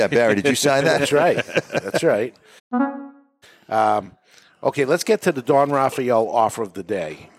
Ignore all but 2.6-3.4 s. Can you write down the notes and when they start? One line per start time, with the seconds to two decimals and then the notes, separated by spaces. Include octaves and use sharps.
2.73 B3
2.79 C#4